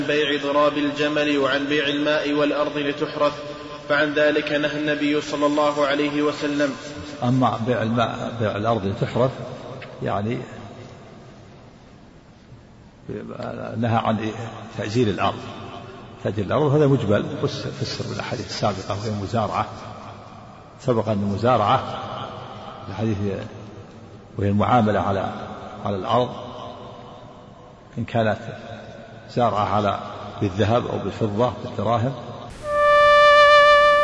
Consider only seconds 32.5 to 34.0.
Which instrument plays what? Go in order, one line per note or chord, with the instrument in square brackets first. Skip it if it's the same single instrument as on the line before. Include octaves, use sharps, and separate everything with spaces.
[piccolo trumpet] D5